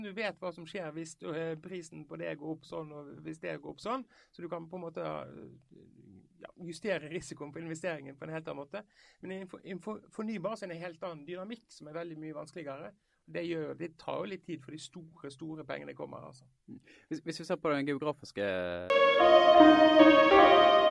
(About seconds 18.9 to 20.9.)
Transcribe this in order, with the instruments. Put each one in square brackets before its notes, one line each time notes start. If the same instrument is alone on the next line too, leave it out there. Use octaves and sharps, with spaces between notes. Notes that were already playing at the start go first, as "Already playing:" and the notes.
Already playing: [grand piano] A#4 [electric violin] C#5
[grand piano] F4 [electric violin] D#5
[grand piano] F4
[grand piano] D#4 [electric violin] D#5
[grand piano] D#4 [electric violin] C#5
[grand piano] G4
[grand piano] F4 [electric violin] D#5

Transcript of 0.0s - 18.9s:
Du vet hva som skjer hvis du, prisen på det går opp sånn og hvis det går opp sånn. Så du kan på en måte ja, justere risikoen på investeringen på en helt annen måte. Men i fornybar så er det en helt annen dynamikk som er veldig mye vanskeligere. Det, gjør, det, tar jo litt tid for de store store pengene kommer. altså. Hvis, hvis vi ser på det geografiske